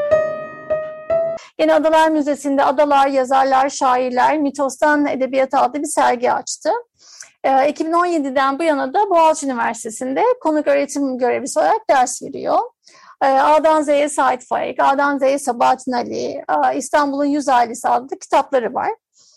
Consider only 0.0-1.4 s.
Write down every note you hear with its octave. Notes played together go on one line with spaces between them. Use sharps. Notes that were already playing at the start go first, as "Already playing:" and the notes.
Already playing: D5
D#5
D#5
E5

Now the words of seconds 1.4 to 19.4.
Yine Adalar Müzesi'nde Adalar, Yazarlar, Şairler, Mitos'tan Edebiyat adlı bir sergi açtı. Ee, 2017'den bu yana da Boğaziçi Üniversitesi'nde konuk öğretim görevlisi olarak ders veriyor. Ee, A'dan Z'ye Said Faik, A'dan Z'ye Sabahattin Ali, İstanbul'un Yüz Ailesi adlı kitapları var.